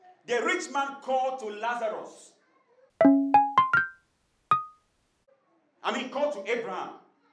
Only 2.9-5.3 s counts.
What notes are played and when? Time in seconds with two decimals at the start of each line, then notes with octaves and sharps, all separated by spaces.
3.01 C#4 E5
3.34 G#5
3.58 C6
3.73 F6 G6
4.51 D#6